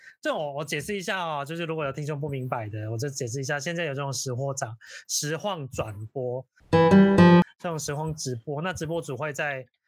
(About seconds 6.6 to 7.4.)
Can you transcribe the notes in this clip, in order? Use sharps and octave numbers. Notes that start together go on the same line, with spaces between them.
E3
G3
F3